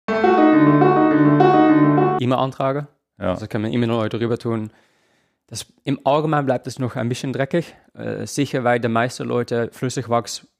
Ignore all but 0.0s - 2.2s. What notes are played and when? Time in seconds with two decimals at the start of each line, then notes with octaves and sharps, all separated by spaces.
0.08 A3
0.24 F#4
0.38 D#4
0.53 D3
0.66 A3
0.81 F#4
0.96 D#4
1.11 D3
1.25 A3
1.40 F#4
1.53 D#4
1.69 D3
1.83 A3
1.97 F#4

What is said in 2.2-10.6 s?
immer antragen. Ja. Also kann man immer noch drüber tun. Das, Im Allgemeinen bleibt es noch ein bisschen dreckig. Äh, sicher, weil die meisten Leute Flüssigwachs